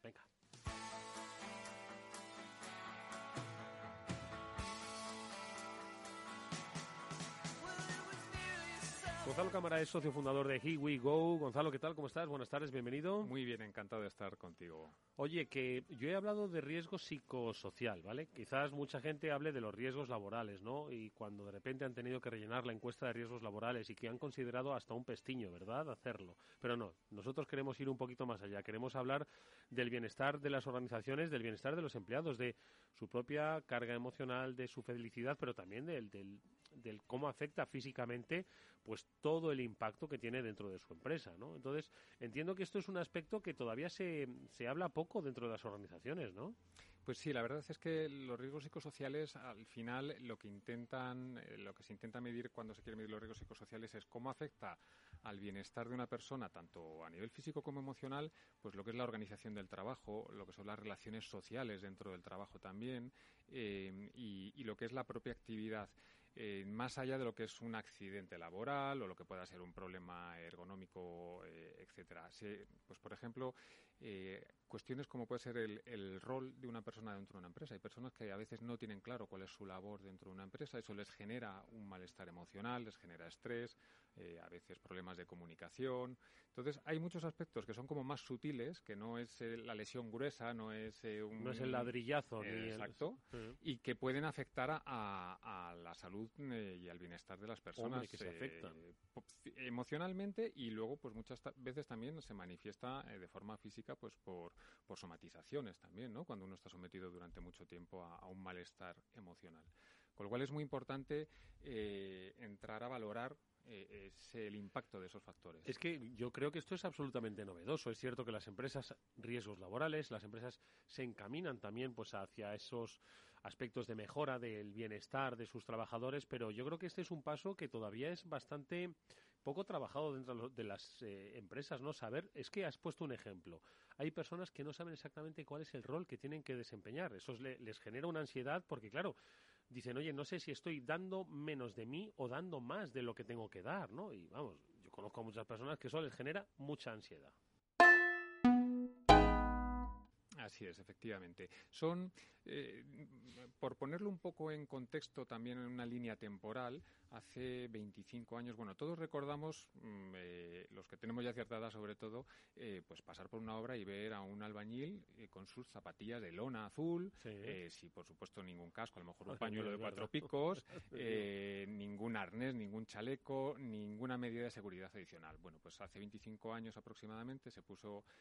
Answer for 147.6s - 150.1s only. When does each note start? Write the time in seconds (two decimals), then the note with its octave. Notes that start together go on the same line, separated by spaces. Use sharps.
147.80 F4 E5 A5
148.44 B3
149.09 A1 G#3 B3 D#4 G5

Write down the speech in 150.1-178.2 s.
Así es, efectivamente. Son, eh, por ponerlo un poco en contexto también en una línea temporal, hace 25 años, bueno, todos recordamos, mm, eh, los que tenemos ya cierta edad sobre todo, eh, pues pasar por una obra y ver a un albañil con sus zapatillas de lona azul, sí. por supuesto ningún casco, a lo mejor un pañuelo de cuatro picos, ningún arnés, ningún chaleco, ninguna medida de seguridad adicional. Bueno, pues hace 25 años aproximadamente se puso,